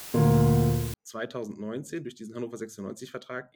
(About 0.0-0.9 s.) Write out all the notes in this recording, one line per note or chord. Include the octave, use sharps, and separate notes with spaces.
D2 A#2